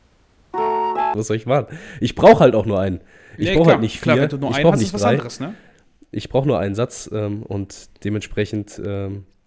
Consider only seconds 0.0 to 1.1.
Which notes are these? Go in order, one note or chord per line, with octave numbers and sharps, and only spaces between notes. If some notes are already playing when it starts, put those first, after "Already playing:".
A3 F#4 A#5
E5 G#5 A5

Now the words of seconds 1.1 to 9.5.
Was soll ich machen? Ich brauche halt auch nur einen. Ich ja, brauche halt nicht vier. Klar, wenn du nur ich einen hast, ist was anderes, ne? Ich brauche nur einen Satz ähm, und dementsprechend ähm,